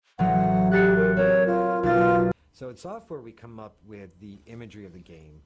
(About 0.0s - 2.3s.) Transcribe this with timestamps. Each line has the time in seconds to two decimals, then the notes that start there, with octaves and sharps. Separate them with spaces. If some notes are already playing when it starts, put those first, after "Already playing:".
0.19 A1 F#3 F#5
0.71 G4 F#6 A6 C#7
0.97 A#4
1.16 C4 A#4 C#5
1.47 F4
1.83 B1 F4 A6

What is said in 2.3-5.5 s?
So in software, we come up with the imagery of the game.